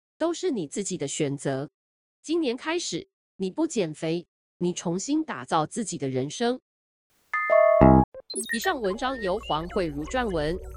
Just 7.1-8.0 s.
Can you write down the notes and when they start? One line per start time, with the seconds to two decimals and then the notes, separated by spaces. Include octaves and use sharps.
7.33 D#6 A6 C7
7.50 D#5 E5 C#6
7.81 C2 G#5